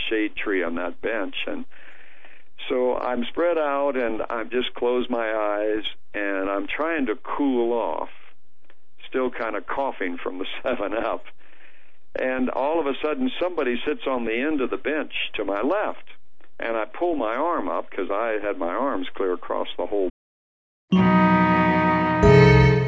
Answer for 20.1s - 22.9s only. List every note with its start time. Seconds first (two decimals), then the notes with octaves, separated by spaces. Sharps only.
20.92 F2 B2 F#3 D#4
22.23 G1 C2 F3 G#4 A4 E5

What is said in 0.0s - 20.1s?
shade tree on that bench. And so I'm spread out and I'm just closed my eyes and I'm trying to cool off, still kind of coughing from the 7 Up. And all of a sudden somebody sits on the end of the bench to my left. And I pull my arm up because I had my arms clear across the whole